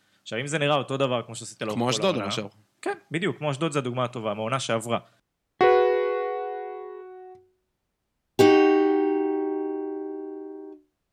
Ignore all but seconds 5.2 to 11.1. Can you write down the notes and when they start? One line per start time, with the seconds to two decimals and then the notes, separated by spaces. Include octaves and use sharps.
5.61 F#4 G#4 B4
8.39 D#4 F#4 G4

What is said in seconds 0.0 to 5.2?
עכשיו אם זה נראה אותו דבר כמו שעשית לאורך כמו כל אשדוד העונה- למשל. כן, בדיוק, כמו אשדוד זה הדוגמה הטובה, מהעונה שעברה.